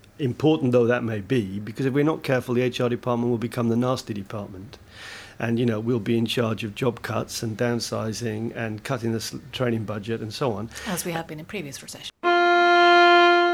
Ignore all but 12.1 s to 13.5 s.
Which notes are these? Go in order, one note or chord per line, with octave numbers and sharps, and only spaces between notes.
F4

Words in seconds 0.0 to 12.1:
important though that may be, because if we're not careful, the HR department will become the nasty department. And, you know, we'll be in charge of job cuts and downsizing and cutting the training budget and so on. As we have been in previous recessions.